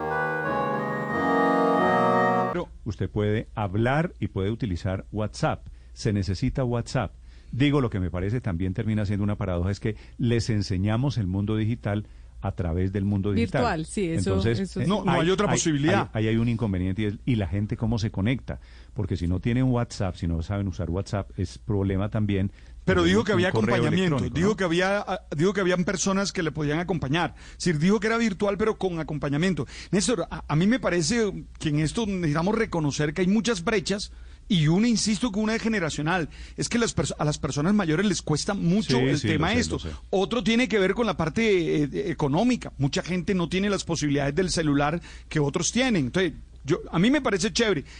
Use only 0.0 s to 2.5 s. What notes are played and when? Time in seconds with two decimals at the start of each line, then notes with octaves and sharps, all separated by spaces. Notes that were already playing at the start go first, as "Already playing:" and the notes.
Already playing: D#2 D#3 A#3
0.10 B4
0.44 D#2 C#3 E3 G#3 C#5
0.73 C#5
0.78 D#5
1.11 F#2 E3 A#3
1.78 B2 F#3 A#3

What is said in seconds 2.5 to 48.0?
Pero- Usted puede hablar y puede utilizar WhatsApp. Se necesita WhatsApp. Digo, lo que me parece también termina siendo una paradoja es que les enseñamos el mundo digital a través del mundo digital. Virtual, sí, eso- Entonces, eso eh, sí. No, no hay otra posibilidad. Ahí hay, un inconveniente y, es- y la gente cómo se conecta. Porque si no tienen WhatsApp, si no saben usar WhatsApp, es problema también. Pero dijo que había acompañamiento, dijo ¿no? que había, ah, dijo que habían personas que le podían acompañar. Es decir, dijo que era virtual pero con acompañamiento. Néstor, a, a mí me parece que en esto necesitamos reconocer que hay muchas brechas y una, insisto, que una es generacional. Es que las a las personas mayores les cuesta mucho Sí, el sí, tema sé, esto. Otro tiene que ver con la parte eh, económica. Mucha gente no tiene las posibilidades del celular que otros tienen. Entonces, yo, a mí me parece chévere.